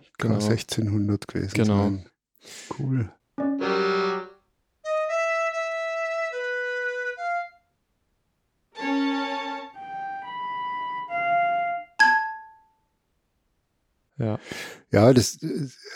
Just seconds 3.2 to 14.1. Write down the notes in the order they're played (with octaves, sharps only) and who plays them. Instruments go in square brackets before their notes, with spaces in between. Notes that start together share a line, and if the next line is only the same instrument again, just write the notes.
[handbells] C#4 D5
[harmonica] F#3 G3 [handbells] A#4
[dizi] D#5
E5
E5
B4
F5
[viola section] C#4 A#4 [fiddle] C#5 A5
[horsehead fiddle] G5
B5
F5
[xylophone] A5 G#6